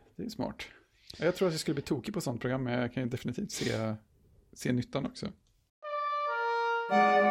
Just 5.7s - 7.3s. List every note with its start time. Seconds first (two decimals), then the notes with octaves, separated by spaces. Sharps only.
5.84 D5
6.28 A#4
6.91 G#3 D5 F#5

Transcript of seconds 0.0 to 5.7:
det är smart. Ja, Jag tror att jag skulle bli tokig på sånt program, men jag kan ju definitivt se, se nyttan också.